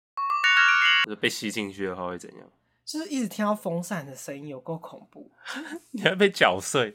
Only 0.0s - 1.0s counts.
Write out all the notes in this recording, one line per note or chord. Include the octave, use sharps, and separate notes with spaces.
C#6
D6
F#6 A6 A#6 C#7 F7
F6 F#6 G#6 A#6 E7
D7
C7 F7 F#7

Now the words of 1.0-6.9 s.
就被吸进去的话会怎样？就是一直听到风扇的声音，有够恐怖！你还被搅碎？